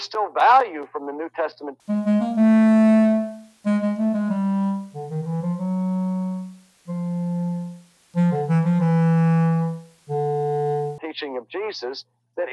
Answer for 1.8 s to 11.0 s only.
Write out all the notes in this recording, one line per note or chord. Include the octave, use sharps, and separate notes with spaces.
G#3
G#3
A#3
A3
G#3
G#3
A3
G#3
G3
D3
D#3
D#3
E3
F3
F#3
F3
F3
D3
E3
F3
E3
D3